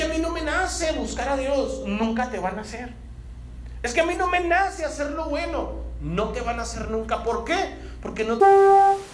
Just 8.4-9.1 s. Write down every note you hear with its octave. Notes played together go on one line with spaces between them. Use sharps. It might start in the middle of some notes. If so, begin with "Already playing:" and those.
G4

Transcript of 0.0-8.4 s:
que a mí no me nace buscar a Dios, nunca te van a hacer. Es que a mí no me nace hacer lo bueno, no te van a hacer nunca. ¿Por qué? Porque no